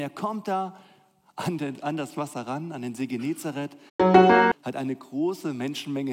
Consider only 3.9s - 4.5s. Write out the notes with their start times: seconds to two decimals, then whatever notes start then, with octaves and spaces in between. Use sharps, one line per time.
4.00 F#3
4.14 F#3 F#4
4.29 A#3